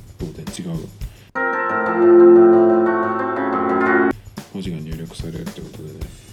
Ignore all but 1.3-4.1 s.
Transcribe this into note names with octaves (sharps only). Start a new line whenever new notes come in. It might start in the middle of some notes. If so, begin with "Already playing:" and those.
C4 A#4
C4 A4
A2 A#4
F3 A4
A2
C4
A2
A2
A2
A3 F#4
A2
C4
C#3
F#2
F#2
F4
C#3 F#4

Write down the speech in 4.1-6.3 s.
文字が入力されるってことでね